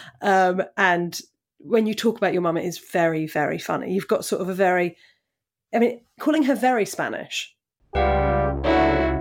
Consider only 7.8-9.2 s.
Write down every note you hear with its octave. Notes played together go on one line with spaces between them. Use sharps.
C#2 G3 F4 G4 B4 F5 F#5
D2 D3 F#3 E4 F#4 C#5 E5 F#5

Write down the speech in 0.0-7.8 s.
Um, and when you talk about your mum, it is very, very funny. You've got sort of a very, I mean, calling her very Spanish.